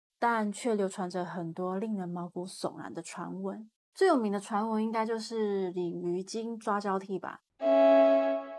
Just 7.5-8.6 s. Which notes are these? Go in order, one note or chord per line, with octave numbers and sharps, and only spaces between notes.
C#4 E5